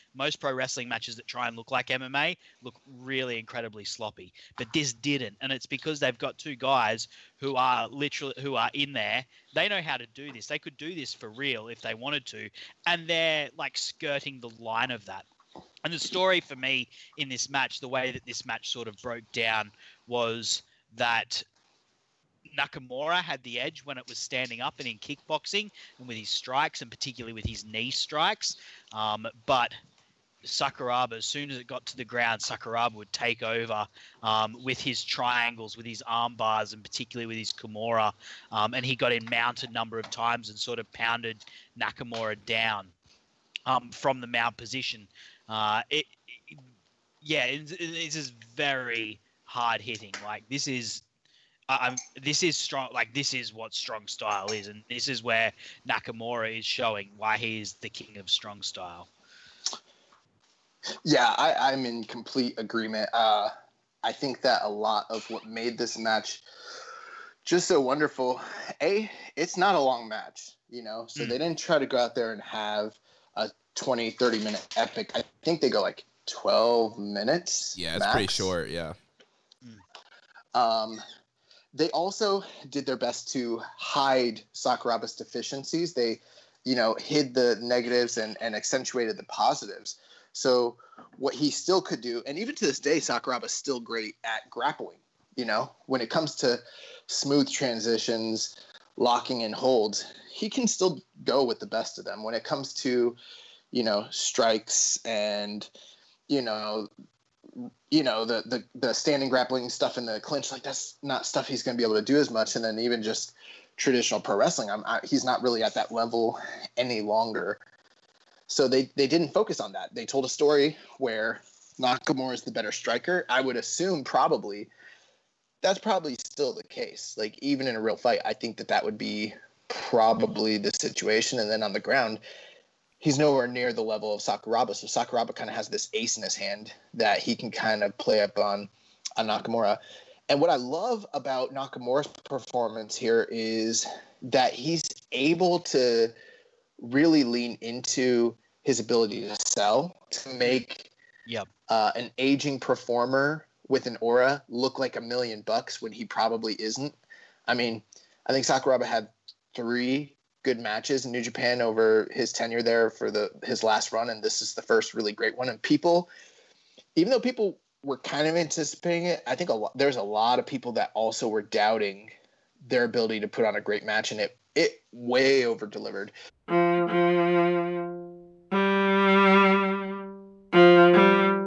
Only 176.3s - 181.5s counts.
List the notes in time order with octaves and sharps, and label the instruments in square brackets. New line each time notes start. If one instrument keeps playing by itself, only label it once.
[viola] F3
F3
G3
F3
G3